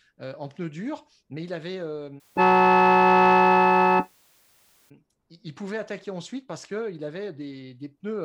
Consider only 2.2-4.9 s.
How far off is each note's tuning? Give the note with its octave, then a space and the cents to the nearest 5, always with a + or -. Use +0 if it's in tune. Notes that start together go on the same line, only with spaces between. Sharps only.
F#3 +0 A5 -25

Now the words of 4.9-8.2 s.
il pouvait attaquer ensuite parce qu'il avait des, pneus.